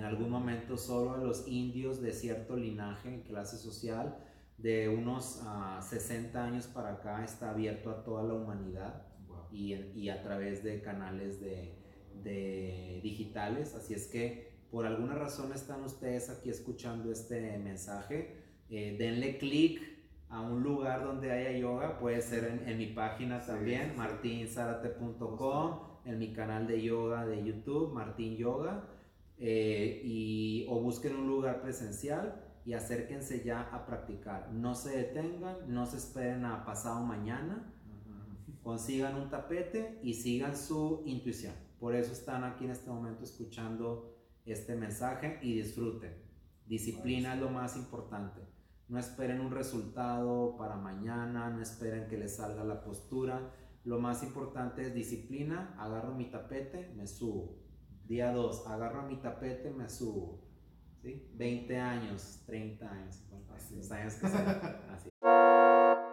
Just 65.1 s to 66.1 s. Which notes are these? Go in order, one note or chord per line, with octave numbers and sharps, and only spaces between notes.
B3 F4 A#4 C#5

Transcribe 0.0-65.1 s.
algún momento solo a los indios de cierto linaje en clase social. De unos ah, 60 años para acá está abierto a toda la humanidad Wow. y, y a través de canales de, de digitales. Así es que por alguna razón están ustedes aquí escuchando este mensaje. eh, denle clic a un lugar donde haya yoga. Puede ser en, en mi página Sí, también, sí, martinsarate.com, en mi canal de yoga de YouTube, Martín Yoga. eh, y, o busquen un lugar presencial y acérquense ya a practicar. No se detengan, no se esperen a pasado mañana consigan un tapete y sigan su intuición. Por eso están aquí en este momento escuchando este mensaje y disfruten. Disciplina es lo más importante. No esperen un resultado para mañana, no esperen que les salga la postura. Lo más importante es disciplina. Agarro mi tapete, me subo. Día 2, agarro mi tapete, me subo. ¿Sí? ¿sí? 20 años, 30 años, 50 Así años que sean. Así